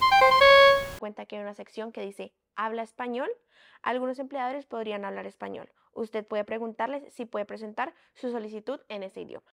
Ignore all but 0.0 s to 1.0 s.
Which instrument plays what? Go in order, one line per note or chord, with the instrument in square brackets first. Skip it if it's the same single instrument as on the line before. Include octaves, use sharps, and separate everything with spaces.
[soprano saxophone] C6
G5
C5
C6
C#5